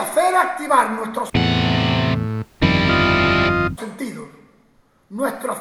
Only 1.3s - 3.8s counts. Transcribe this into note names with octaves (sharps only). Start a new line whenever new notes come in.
E2 A2 C3 F#5
G1 F2 D#3 G3 E4
F3 F4 D#5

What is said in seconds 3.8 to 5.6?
sentidos, nuestros